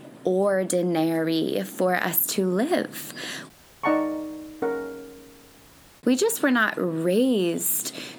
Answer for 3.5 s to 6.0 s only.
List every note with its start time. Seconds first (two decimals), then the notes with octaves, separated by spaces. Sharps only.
3.84 D#4 D5 F#5 A5 A#5 C#6
4.62 C#4 A#4 F#5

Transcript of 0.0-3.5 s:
ordinary for us to live.